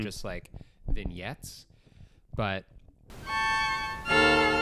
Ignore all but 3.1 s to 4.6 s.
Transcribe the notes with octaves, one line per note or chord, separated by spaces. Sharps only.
A5 C#6 G6
D#2 A4 F5 A5 F6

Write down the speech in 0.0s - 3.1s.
just like vignettes. but